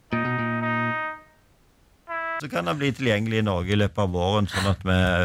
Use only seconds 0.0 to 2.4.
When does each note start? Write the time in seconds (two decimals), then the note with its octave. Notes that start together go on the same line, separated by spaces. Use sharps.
0.13 A#2 D#4
0.25 B2
0.39 A#2
0.62 D#4
2.09 E4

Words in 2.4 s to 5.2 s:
så kan den bli tilgjengelig i Norge i løpet av våren, sånn at vi